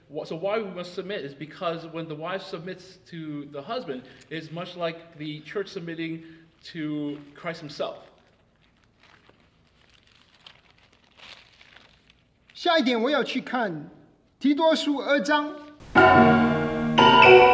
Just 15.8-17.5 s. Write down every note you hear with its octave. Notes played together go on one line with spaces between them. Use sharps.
F#2 E4 F#5 F6
D#3 A#3
C3 A#4 A5 B5 F7 F#7
F#4 B4 D7 E7